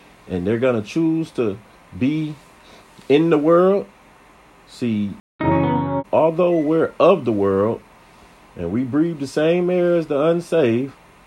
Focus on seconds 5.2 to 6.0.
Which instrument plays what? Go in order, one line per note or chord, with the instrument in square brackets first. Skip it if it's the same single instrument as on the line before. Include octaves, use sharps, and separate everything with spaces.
[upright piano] F#2 C#3 E3 [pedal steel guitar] D#4
[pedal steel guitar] C#4
B3
C#4